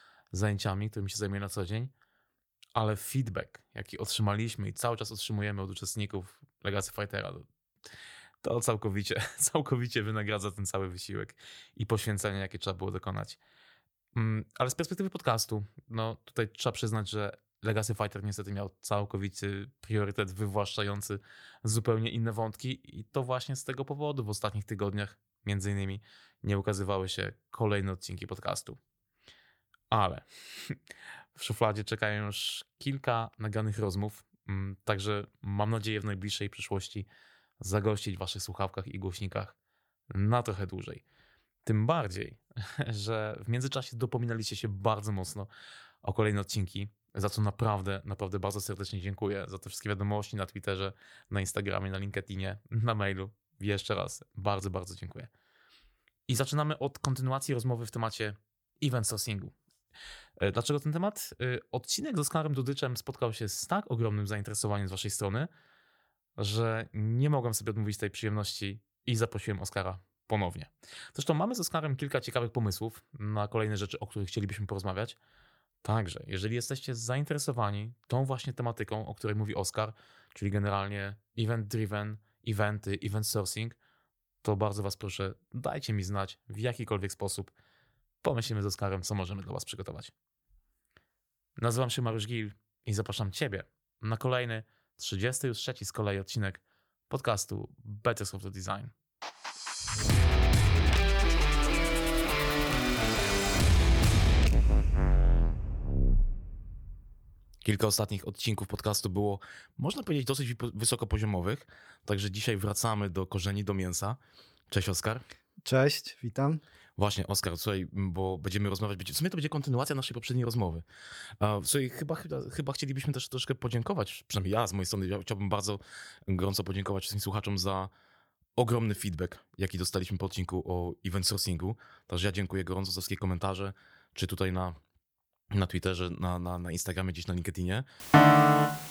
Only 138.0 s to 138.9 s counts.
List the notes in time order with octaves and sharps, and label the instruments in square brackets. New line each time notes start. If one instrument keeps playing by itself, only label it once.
[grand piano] D3 D#3 A3 D4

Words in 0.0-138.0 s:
zajęciami, którymi się zajmuję na co dzień, ale feedback, jaki otrzymaliśmy i cały czas otrzymujemy od uczestników Legacy Fightera, to całkowicie, całkowicie wynagradza ten cały wysiłek i poświęcenie, jakie trzeba było dokonać. Mm, ale z perspektywy podcastu, no tutaj trzeba przyznać, że Legacy Fighter niestety miał całkowity priorytet wywłaszczający zupełnie inne wątki i to właśnie z tego powodu w ostatnich tygodniach między innymi nie ukazywały się kolejne odcinki podcastu. Ale w szufladzie czekają już kilka naganych rozmów, mm, także mam nadzieję w najbliższej przyszłości zagościć w waszych słuchawkach i głośnikach na trochę dłużej. Tym bardziej, że w międzyczasie dopominaliście się bardzo mocno o kolejne odcinki, za co naprawdę, naprawdę bardzo serdecznie dziękuję. Za te wszystkie wiadomości na Twitterze, na Instagramie, na LinkedInie, na mailu. Jeszcze raz bardzo, bardzo dziękuję. I zaczynamy od kontynuacji rozmowy w temacie event sourcingu. E, dlaczego ten temat? E, odcinek z Oskarem Dudyczem spotkał się z tak ogromnym zainteresowaniem z waszej strony, że nie mogłem sobie odmówić tej przyjemności i zaprosiłem Oskara ponownie. Zresztą mamy z Oskarem kilka ciekawych pomysłów na kolejne rzeczy, o których chcielibyśmy porozmawiać. Także, jeżeli jesteście zainteresowani tą właśnie tematyką, o której mówi Oskar, czyli generalnie event-driven, eventy, event sourcing, to bardzo Was proszę, dajcie mi znać w jakikolwiek sposób. Pomyślimy z Oskarem, co możemy dla Was przygotować. Nazywam się Mariusz Gil i zapraszam Ciebie na kolejny, 33 z kolei odcinek podcastu Better Software Design. Kilka ostatnich odcinków podcastu było, można powiedzieć, dosyć wysokopoziomowych, także dzisiaj wracamy do korzeni, do mięsa. Cześć Oskar. Cześć, witam. Właśnie, Oskar, słuchaj, bo będziemy rozmawiać, w sumie to będzie kontynuacja naszej poprzedniej rozmowy. Słuchaj, chyba, chyba, chyba chcielibyśmy też troszkę podziękować, przynajmniej ja z mojej strony, ja chciałbym bardzo gorąco podziękować wszystkim słuchaczom za ogromny feedback, jaki dostaliśmy po odcinku o event sourcingu. Także ja dziękuję gorąco za wszystkie komentarze, czy tutaj na na Twitterze, na, na, na Instagramie, gdzieś na LinkedInie.